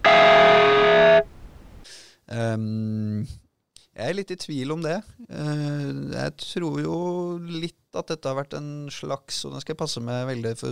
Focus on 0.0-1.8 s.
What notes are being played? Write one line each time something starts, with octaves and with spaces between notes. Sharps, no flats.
G#4 E5 F5